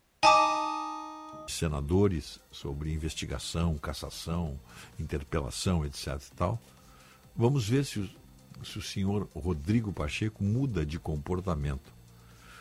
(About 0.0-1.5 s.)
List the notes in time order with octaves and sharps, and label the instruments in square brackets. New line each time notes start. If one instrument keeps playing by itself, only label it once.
[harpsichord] D#4 [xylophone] G#5 A5 D6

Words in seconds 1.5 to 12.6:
senadores sobre investigação, cassação, interpelação, etc. E tal. Vamos ver se o, se o senhor Rodrigo Pacheco muda de comportamento.